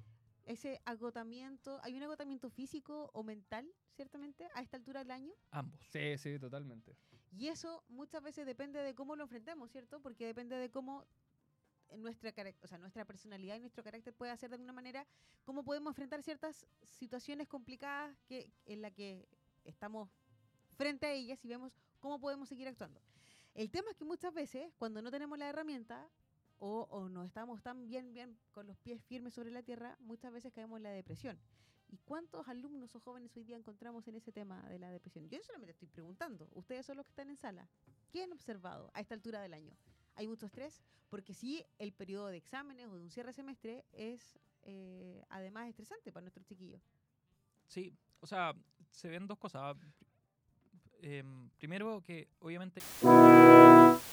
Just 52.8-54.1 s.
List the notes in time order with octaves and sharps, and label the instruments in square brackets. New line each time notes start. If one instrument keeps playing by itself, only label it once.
[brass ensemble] B2 D#3 B3 E4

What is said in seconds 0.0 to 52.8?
Ese agotamiento, ¿hay un agotamiento físico o mental, ciertamente, a esta altura del año? Ambos. Sí, sí, totalmente. Y eso muchas veces depende de cómo lo enfrentemos, ¿cierto? Porque depende de cómo nuestra, o sea, nuestra personalidad y nuestro carácter puede hacer de alguna manera, cómo podemos enfrentar ciertas situaciones complicadas que, en las que estamos frente a ellas y vemos cómo podemos seguir actuando. El tema es que muchas veces, cuando no tenemos la herramienta o, o no estamos tan bien, bien con los pies firmes sobre la tierra, muchas veces caemos en la depresión. ¿Y cuántos alumnos o jóvenes hoy día encontramos en ese tema de la depresión? Yo solamente estoy preguntando. Ustedes son los que están en sala. ¿Qué han observado a esta altura del año? ¿Hay mucho estrés? Porque sí, el periodo de exámenes o de un cierre de semestre es eh, además estresante para nuestros chiquillos. Sí, o sea, se ven dos cosas. Em, primero, que obviamente